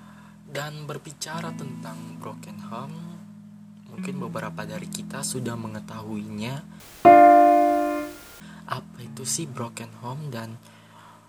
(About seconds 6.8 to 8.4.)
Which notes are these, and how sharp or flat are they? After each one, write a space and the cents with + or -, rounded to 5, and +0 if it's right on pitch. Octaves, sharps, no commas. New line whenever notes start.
D4 +20 F4 +0